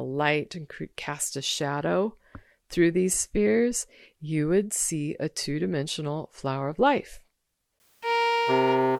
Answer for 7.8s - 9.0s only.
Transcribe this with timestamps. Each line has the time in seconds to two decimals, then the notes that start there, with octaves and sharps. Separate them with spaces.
8.04 A#4
8.48 C3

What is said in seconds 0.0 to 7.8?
light and cast a shadow through these spheres, you would see a two dimensional flower of life.